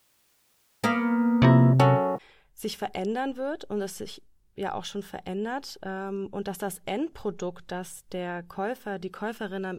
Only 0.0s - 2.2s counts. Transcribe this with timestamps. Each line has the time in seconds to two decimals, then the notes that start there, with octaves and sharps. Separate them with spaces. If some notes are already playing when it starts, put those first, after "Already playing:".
0.84 A#3 B3 F5
1.42 F2 C3 E4 A#5
1.80 F#2 C#4 F#4 A4